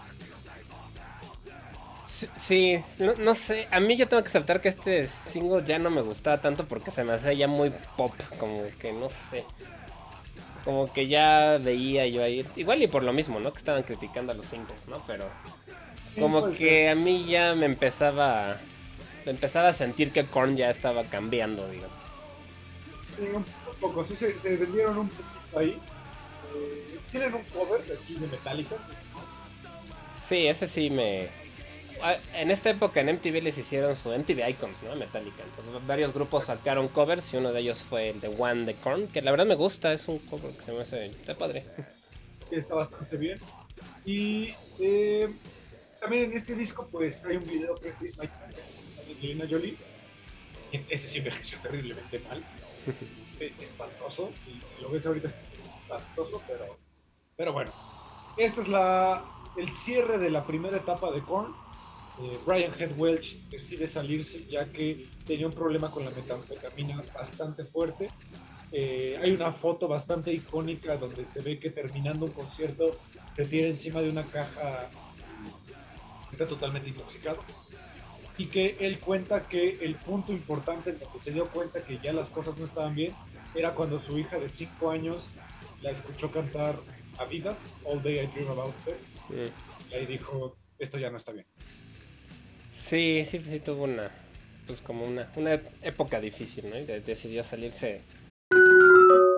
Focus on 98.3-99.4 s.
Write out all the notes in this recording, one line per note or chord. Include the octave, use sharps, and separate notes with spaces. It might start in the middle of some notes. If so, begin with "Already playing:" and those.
F#4 F#6
F#6
F#4
F6
F#4
E6
C#5 D#6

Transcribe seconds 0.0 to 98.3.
Sí, no, no sé, a mí yo tengo que aceptar que este single ya no me gustaba tanto porque se me hacía ya muy pop, como que no sé. Como que ya veía yo ahí, igual y por lo mismo, ¿no? Que estaban criticando a los singles, ¿no? Pero como que ser. a mí ya me empezaba me empezaba a sentir que Korn ya estaba cambiando, digo. Sí, un poco, sí se, se vendieron un poquito ahí. Eh, tienen un cover de aquí de Metallica. Sí, ese sí me En esta época en MTV les hicieron su MTV Icons, ¿no? Metallica. Entonces varios grupos sacaron covers y uno de ellos fue el de One de Korn, que la verdad me gusta, es un cover que se me hace está padre. está bastante bien. Y eh, también en este disco, pues hay un video que es de Angelina Jolie. Ese sí envejeció terriblemente mal. Es espantoso. Si, si lo ves ahorita es espantoso, pero, pero bueno. Este es la, el cierre de la primera etapa de Korn. Eh, Brian Head Welch decide salirse ya que tenía un problema con la metanfetamina bastante fuerte. Eh, hay una foto bastante icónica donde se ve que terminando un concierto se tira encima de una caja que está totalmente intoxicado y que él cuenta que el punto importante en donde se dio cuenta que ya las cosas no estaban bien era cuando su hija de 5 años la escuchó cantar a vidas All Day I Dream About Sex Mm. y ahí dijo esto ya no está bien Sí, sí, sí tuvo una, pues como una, una época difícil, ¿no? Y de- decidió salirse